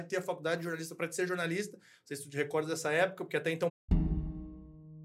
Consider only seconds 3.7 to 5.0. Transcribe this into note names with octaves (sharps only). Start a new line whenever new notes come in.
D#3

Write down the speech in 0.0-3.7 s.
de ter a faculdade de jornalista para ser jornalista. Não sei se tu te recorda dessa época, porque até então